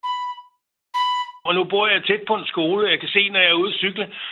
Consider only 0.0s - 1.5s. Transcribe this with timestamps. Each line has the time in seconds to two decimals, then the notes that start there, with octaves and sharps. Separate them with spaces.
0.03 B5
0.94 B5